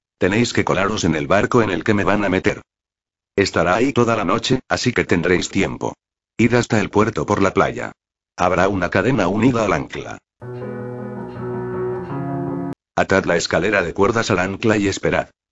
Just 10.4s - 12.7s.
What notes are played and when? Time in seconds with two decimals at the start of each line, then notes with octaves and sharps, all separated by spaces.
10.42 B2
10.61 G#3 B3
10.79 B2
10.98 G#3 B3
11.17 B1
11.35 B2 F#3
11.54 B1
11.73 B2 F#3
11.92 F2
12.10 C#3 F3
12.28 F2
12.47 C#3 F3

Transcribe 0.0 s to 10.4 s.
Tenéis que colaros en el barco en el que me van a meter. Estará ahí toda la noche, así que tendréis tiempo. Id hasta el puerto por la playa. Habrá una cadena unida al ancla.